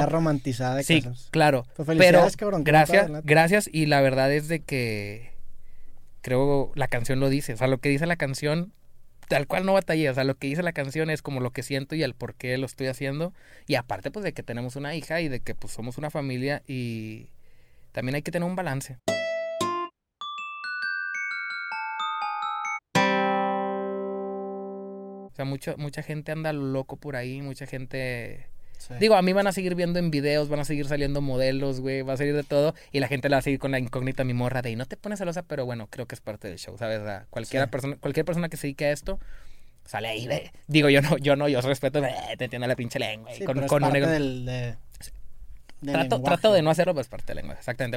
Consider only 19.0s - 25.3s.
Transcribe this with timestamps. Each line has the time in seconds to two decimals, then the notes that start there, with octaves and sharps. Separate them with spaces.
19.08 E5
19.61 F4
20.21 D6
20.38 E7
20.64 F#6
20.82 G6
21.15 C#7
21.31 F6
21.50 F6
21.72 A5
22.00 D#6
22.22 G#5
22.42 E6
22.65 C#7
22.95 G3 C4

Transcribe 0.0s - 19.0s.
idea romantizada de Sí, casarse. claro. Pues pero cabrón, gracias, gracias. Y la verdad es de que creo la canción lo dice. O sea, lo que dice la canción, tal cual no batallé. O sea, lo que dice la canción es como lo que siento y el por qué lo estoy haciendo. Y aparte, pues, de que tenemos una hija y de que, pues, somos una familia y también hay que tener un balance.